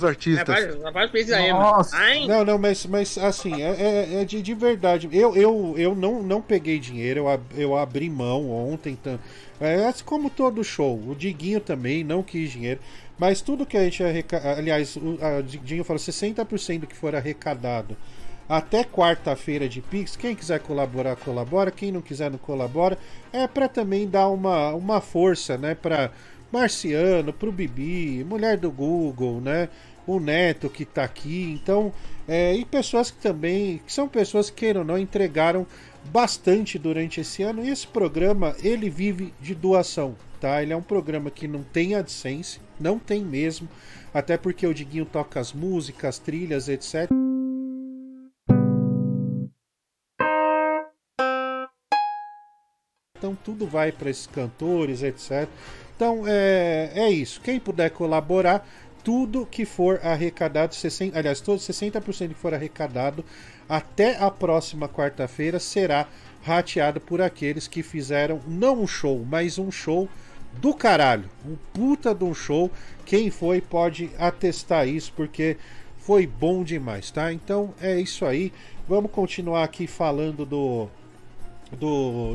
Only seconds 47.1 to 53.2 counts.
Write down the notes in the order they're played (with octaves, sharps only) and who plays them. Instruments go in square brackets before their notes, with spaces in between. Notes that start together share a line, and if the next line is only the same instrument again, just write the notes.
[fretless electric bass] C4
A#2 C#3 G3 B3
[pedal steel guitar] D#4 C5
[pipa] C4
G#5